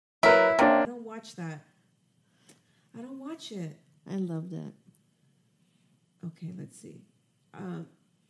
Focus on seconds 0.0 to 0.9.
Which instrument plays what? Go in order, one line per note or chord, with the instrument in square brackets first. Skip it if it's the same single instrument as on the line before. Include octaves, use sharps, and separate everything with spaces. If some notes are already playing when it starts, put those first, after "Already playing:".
[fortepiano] F#3 A#4 B4 [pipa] E4
[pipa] C3 [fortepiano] A#3 C#4 D4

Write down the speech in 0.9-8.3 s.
don't watch that. I don't watch it. I loved it. Okay, let's see. Um,